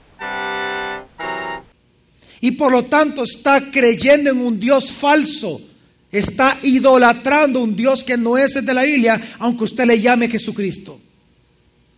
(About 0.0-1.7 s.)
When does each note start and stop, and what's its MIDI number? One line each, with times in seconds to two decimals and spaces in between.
0.21 0.99 48
0.21 0.99 55
0.21 0.99 62
0.21 0.99 71
0.21 0.99 78
0.21 0.99 81
1.20 1.56 48
1.20 1.56 52
1.20 1.56 54
1.20 1.56 70
1.20 1.56 82